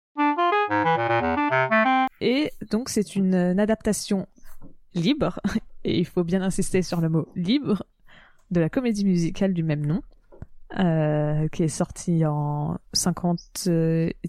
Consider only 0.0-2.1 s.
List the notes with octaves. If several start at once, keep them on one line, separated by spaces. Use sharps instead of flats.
D4
F4
G#4
G#2
E3
A#2
A#2
E2
D4
C3
A3
C4